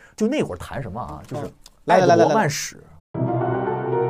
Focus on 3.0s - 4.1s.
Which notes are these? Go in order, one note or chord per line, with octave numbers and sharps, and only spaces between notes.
C2 B2 E4
F4
F#4
G4
A4
A#4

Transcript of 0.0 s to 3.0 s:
就那会儿弹什么啊？就是嗯来来来来来罗曼史。